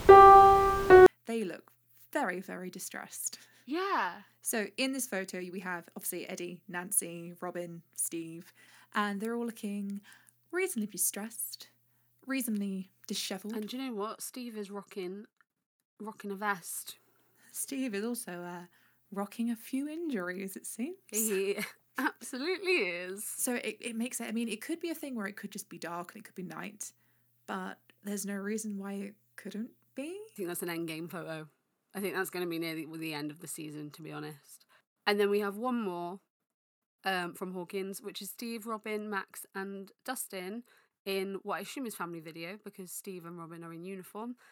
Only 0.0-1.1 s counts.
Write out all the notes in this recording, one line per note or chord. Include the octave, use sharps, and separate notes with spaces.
G4
F#4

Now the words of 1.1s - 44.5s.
they look very, very distressed. Yeah. So in this photo, we have obviously Eddie, Nancy, Robin, Steve, and they're all looking reasonably stressed, reasonably dishevelled. And do you know what? Steve is rocking rocking a vest. Steve is also uh, rocking a few injuries, it seems. He absolutely is. So it, it makes it, I mean, it could be a thing where it could just be dark and it could be night, but there's no reason why it couldn't be. I think that's an end game photo. I think that's going to be near the, the end of the season, to be honest. And then we have one more um, from Hawkins, which is Steve, Robin, Max, and Dustin in what I assume is family video because Steve and Robin are in uniform